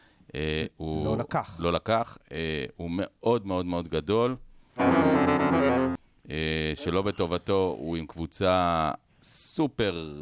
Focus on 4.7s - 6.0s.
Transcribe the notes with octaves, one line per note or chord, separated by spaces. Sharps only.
F#2 B2
F2
F#2 E3
F2 D#3
F#2 D3
D3
F#2 D3
F2 E3
C#3
B2
C3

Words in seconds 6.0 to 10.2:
אה, שלא בטובתו, הוא עם קבוצה סופר